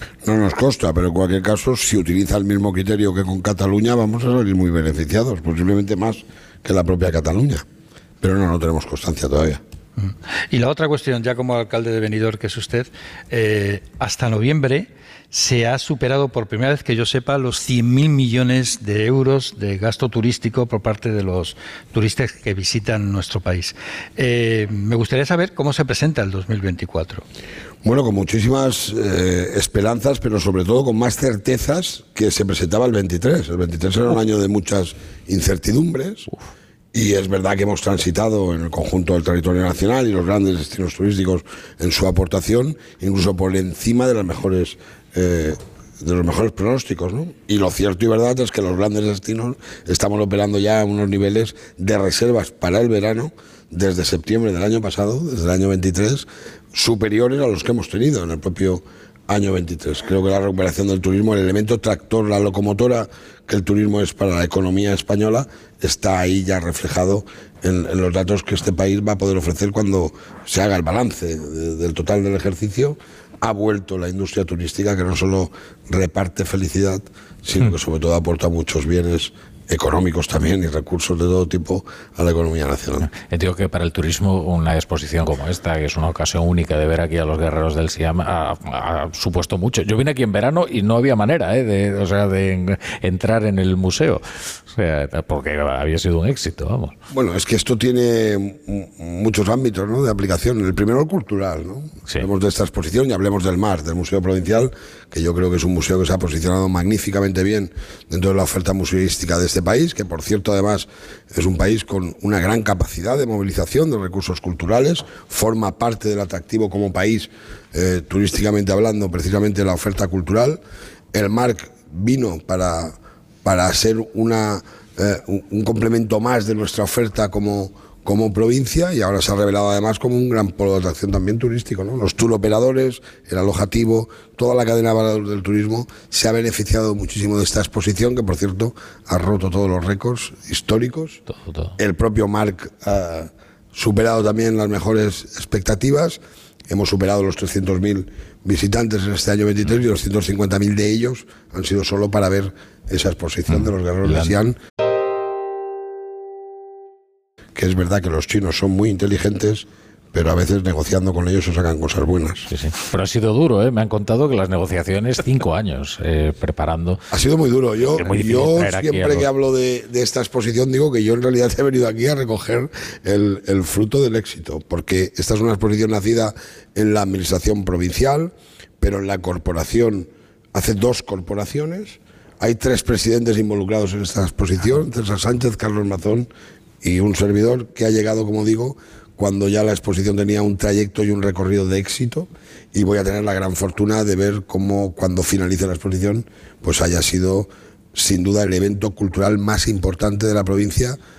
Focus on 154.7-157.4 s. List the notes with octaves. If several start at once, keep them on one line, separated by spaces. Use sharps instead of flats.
G4 A#4 C5 D#5 E5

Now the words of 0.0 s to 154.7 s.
No nos consta, pero en cualquier caso, si utiliza el mismo criterio que con Cataluña, vamos a salir muy beneficiados, posiblemente más que la propia Cataluña. Pero no, no tenemos constancia todavía. Y la otra cuestión, ya como alcalde de Benidorm, que es usted, eh, hasta noviembre se ha superado por primera vez que yo sepa los 100.000 millones de euros de gasto turístico por parte de los turistas que visitan nuestro país. Eh, me gustaría saber cómo se presenta el 2024. Bueno, con muchísimas eh, esperanzas, pero sobre todo con más certezas que se presentaba el 23. El 23 era un año de muchas incertidumbres. Y es verdad que hemos transitado en el conjunto del territorio nacional y los grandes destinos turísticos en su aportación, incluso por encima de las mejores eh, de los mejores pronósticos, ¿no? Y lo cierto y verdad es que los grandes destinos estamos operando ya a unos niveles de reservas para el verano desde septiembre del año pasado, desde el año 23, superiores a los que hemos tenido en el propio año 23. Creo que la recuperación del turismo, el elemento tractor, la locomotora que el turismo es para la economía española, está ahí ya reflejado en, en los datos que este país va a poder ofrecer cuando se haga el balance de- del total del ejercicio. Ha vuelto la industria turística que no solo reparte felicidad, sino que sobre todo aporta muchos bienes económicos también y recursos de todo tipo a la economía nacional. Entiendo que para el turismo una exposición como esta, que es una ocasión única de ver aquí a los guerreros del Siam, ha, ha supuesto mucho. Yo vine aquí en verano y no había manera ¿eh? de, o sea, de en- entrar en el museo, o sea, porque había sido un éxito, vamos. Bueno, es que esto tiene muchos ámbitos ¿no? de aplicación. El primero, el cultural. ¿no? Hablemos de esta exposición y hablemos del MAR, del Museo Provincial, que yo creo que es un museo que se ha posicionado magníficamente bien dentro de la oferta museística de este país, que por cierto además es un país con una gran capacidad de movilización de recursos culturales, forma parte del atractivo como país, eh, turísticamente hablando, precisamente la oferta cultural. El MARC vino para para ser una, eh, un complemento más de nuestra oferta como, como provincia y ahora se ha revelado además como un gran polo de atracción también turístico. ¿no? Los tour operadores, el alojativo, toda la cadena de valor del turismo se ha beneficiado muchísimo de esta exposición que por cierto ha roto todos los récords históricos. El propio Marc ha superado también las mejores expectativas. Hemos superado los 300.000 visitantes en este año 23 y los 150.000 de ellos han sido solo para ver esa exposición de los guerreros de Xi'an,